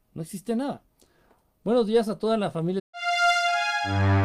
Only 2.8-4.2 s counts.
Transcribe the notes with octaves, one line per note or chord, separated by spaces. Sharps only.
F5
G#5
G2